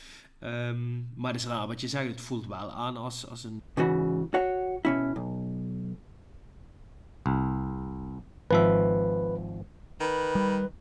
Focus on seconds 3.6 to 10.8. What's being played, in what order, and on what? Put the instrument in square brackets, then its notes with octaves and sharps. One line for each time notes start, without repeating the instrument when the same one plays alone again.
[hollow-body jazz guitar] G#2 C#3 E3 F#4
F#4 C#5 F#5
B2 C#4 E4
B1
[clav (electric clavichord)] C2
[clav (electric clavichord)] G#1 F3 E5 [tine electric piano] B4
[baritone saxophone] D#3 [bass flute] B4 [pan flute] B5
[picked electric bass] G3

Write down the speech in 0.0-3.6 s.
Ehm, maar het is raar wat je zegt, het voelt wel aan als, als een